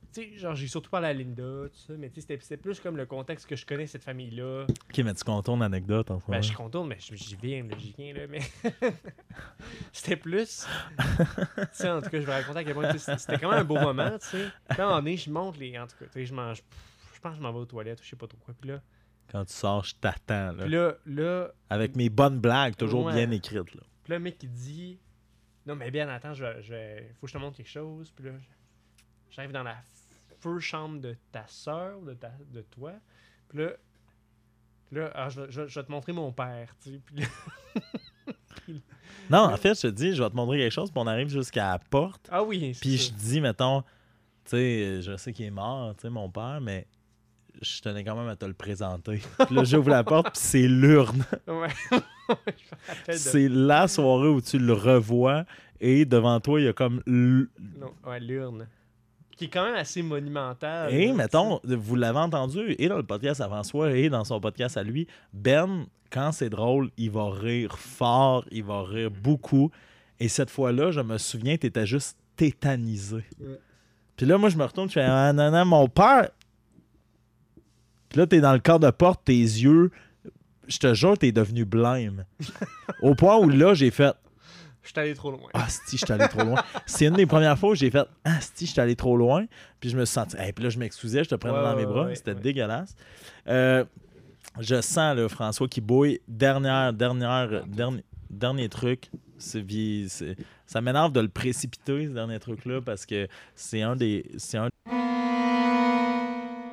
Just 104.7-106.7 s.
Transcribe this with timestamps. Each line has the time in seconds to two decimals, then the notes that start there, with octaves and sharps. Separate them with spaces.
104.89 A#3 B3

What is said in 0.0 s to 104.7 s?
Sais, genre, j'ai surtout parlé à Linda, tout ça, mais tu sais, c'était- plus comme le contexte que je connais cette famille-là. Ok, mais tu contournes l'anecdote en ce Ben, je contourne, mais j'y viens, j'y viens, là, mais. c'était plus. tu sais, en tout cas, je vais raconter à quel point. C'était quand même un beau moment, tu sais. Un moment donné, je monte les. En tout cas, tu sais, je mange. Je pense que je m'en vais aux toilettes, ou je sais pas trop quoi. Puis là, Quand tu sors, je t'attends. là. puis là, là, Avec mes bonnes blagues, toujours Ouais. bien écrites. Là. Puis là, le mec, il dit Non, mais bien, attends, je, faut que je te montre quelque chose. Puis là, j'arrive dans la feu chambre de ta soeur, de, ta, de toi. Puis là, là ah, je, vais- je vais- je vais te montrer mon père. Tu sais. Puis là, Non, en fait, je te dis, je vais te montrer quelque chose, puis on arrive jusqu'à la porte. ah oui, Puis je dis, mettons, tu sais, je sais qu'il est mort, tu sais, mon père, mais je tenais quand même à te le présenter. Puis là, j'ouvre la porte, puis c'est l'urne. Ouais. de- C'est la soirée où tu le revois, et devant toi, il y a comme. ouais, l'urne. Qui est quand même assez monumentale. Et là, mettons, vous l'avez entendu, et dans le podcast avant soi, et dans son podcast à lui, Ben, quand c'est drôle, il va rire fort, il va rire beaucoup. Et cette fois-là, je me souviens, tu étais juste tétanisé. Ouais. Puis là, moi, je me retourne, je fais Ah non, non, mon père. Puis là, t'es dans le corps de porte, tes yeux, je te jure, t'es devenu blême. Au point où là, j'ai fait Je suis allé trop loin. ah, si, je suis allé trop loin. C'est une des premières fois où j'ai fait Ah, si, je suis allé trop loin. Puis je me suis senti. Et puis là, je m'excusais, je te prenais Ouais, dans mes bras. ouais, C'était ouais. dégueulasse. Euh, je sens, là, François, qui bouille. Dernière, dernière, dernier, dernier truc. Vie- ça m'énerve de le précipiter, ce dernier truc-là, parce que c'est un des, c'est un